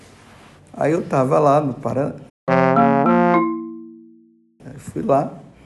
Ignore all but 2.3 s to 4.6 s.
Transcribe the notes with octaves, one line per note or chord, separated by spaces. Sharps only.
C3 F3
C#3 A#3
F3 A#3
E4